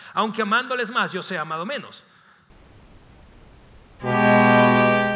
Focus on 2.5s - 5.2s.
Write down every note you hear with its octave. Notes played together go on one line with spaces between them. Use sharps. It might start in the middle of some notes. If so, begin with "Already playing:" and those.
B2 G#3 G4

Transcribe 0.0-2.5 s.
aunque amándoles más yo sea amado menos.